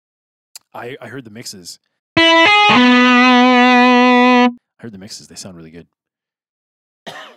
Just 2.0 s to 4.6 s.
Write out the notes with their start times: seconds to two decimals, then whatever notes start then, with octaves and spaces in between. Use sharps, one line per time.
2.17 E4
2.45 G#4
2.70 A3
2.75 B3